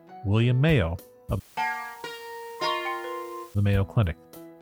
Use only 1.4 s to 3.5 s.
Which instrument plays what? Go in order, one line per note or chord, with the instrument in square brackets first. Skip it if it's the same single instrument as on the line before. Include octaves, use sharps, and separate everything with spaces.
[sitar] A#3 [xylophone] F#5 A5
[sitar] A#4
[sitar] F4 A#4 [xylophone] D#5 A#5 C#6
[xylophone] G5 C#7
B4